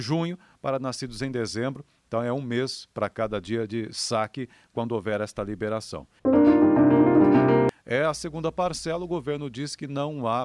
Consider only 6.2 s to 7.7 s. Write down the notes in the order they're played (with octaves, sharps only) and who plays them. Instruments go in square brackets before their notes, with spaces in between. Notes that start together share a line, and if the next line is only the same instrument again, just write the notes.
[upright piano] C4
[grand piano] A#3 [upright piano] D4
[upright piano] D#4 [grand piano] F4
[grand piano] G3 [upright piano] D#4
[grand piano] C3 [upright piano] D4
[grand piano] A#3
[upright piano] D#4
[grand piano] F4
[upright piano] D#4
[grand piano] G3 [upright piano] D4
[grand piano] C3
A#3